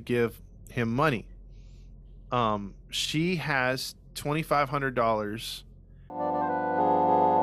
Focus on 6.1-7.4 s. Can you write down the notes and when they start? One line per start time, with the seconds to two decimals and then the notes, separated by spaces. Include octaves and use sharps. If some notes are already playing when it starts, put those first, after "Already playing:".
Already playing: G2 F3 B3 D4
6.19 D5
6.33 D5
6.40 C5
6.48 B4
6.78 G#4
7.07 G#4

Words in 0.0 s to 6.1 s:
give him money. Um, she has twenty five hundred dollars